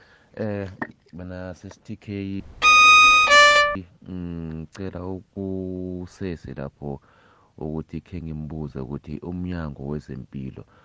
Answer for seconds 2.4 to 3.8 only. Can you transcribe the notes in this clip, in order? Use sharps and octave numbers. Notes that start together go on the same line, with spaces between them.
D#6
D5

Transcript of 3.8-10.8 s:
ngicela ukusese lapho ukuthi khe ngimbuze ukuthi umnyango wezempilo